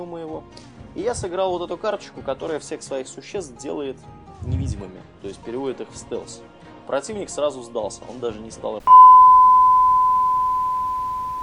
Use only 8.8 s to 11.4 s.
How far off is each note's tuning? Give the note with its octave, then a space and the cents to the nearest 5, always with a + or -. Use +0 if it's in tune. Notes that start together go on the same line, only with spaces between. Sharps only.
B5 +40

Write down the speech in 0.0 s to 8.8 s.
у моего, и я сыграл вот эту карточку, которая всех своих существ делает невидимыми, то есть переводит их в стелс. Противник сразу сдался, он даже не стал